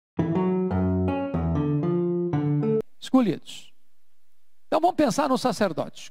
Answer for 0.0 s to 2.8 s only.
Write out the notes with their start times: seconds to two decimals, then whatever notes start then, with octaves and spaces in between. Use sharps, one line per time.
0.19 E3
0.35 F#3
0.71 F#2
1.08 C#4
1.34 E2
1.55 D3
1.83 F3
2.33 D3
2.63 A3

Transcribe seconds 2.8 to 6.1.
escolhidos. Então vamos pensar no sacerdote.